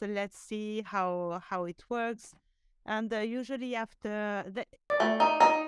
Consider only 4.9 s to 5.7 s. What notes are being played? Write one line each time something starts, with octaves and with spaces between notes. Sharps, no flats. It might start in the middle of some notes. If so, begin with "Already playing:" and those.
Already playing: D5
A3
D#4
D#4